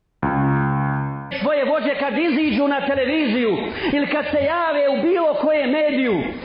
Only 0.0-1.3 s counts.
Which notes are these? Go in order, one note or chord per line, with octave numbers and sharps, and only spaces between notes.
C#2